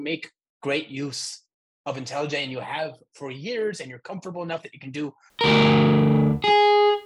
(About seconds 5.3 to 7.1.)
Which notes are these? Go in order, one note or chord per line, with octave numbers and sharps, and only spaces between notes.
D2 A#4
G#4